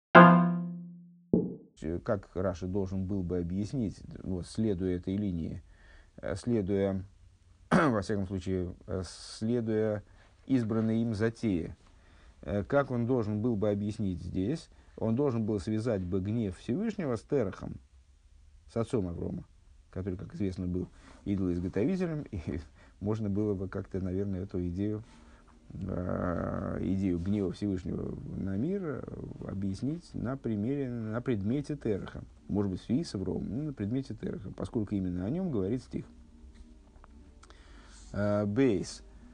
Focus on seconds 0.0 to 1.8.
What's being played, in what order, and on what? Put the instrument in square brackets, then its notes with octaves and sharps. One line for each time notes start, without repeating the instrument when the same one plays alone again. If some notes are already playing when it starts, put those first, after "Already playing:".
[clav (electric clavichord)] F3 B3 E4 C5 F5 G5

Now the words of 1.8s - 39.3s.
как Раша должен был бы объяснить, вот, следуя этой линии, э, следуя, во всяком случае, э, следуя избранной им затее, э, как он должен был бы объяснить здесь, он должен был связать бы гнев Всевышнего с Терахом, с отцом Аврома, который, как известно, был идолоизготовителем, и можно было бы как-то, наверное, эту идею Э, идею гнева Всевышнего на мир э, объяснить на примере, на предмете Тераха. Может быть, в связи с Авромом, но на предмете Тераха, поскольку именно о нем говорит стих. Э, бейс.